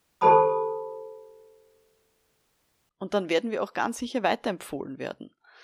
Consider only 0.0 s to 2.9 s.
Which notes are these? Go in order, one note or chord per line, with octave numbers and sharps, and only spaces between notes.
G4 A4 C5 A5 B5 D#6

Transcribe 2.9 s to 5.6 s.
Und dann werden wir auch ganz sicher weiterempfohlen werden.